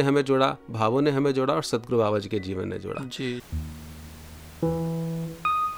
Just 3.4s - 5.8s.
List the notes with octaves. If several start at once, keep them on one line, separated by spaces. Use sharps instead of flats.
D#2
E3
D#6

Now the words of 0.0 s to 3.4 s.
हमें जोड़ा भावों ने हमें जोड़ा और सदगुरु बाबा जी के जीवन ने जोड़ा। जी